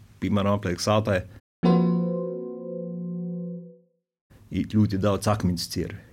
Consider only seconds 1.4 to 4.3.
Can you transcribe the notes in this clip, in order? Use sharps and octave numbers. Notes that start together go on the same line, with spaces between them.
F3 A#3 C4 F#4 B4 C5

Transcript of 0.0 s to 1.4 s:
piemēram, apliek sātā